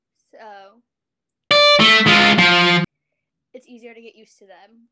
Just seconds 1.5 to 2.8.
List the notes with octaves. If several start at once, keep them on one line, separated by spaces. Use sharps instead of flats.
D5
A3
G#3 F4
F3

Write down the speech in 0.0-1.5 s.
so